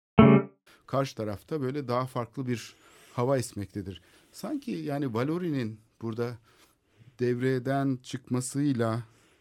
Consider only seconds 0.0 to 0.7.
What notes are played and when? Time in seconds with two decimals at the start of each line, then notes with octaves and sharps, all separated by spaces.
0.19 A3
0.22 C#3
0.25 G3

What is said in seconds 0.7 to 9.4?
karşı tarafta böyle daha farklı bir hava esmektedir. Sanki yani Valori'nin burada devreden çıkmasıyla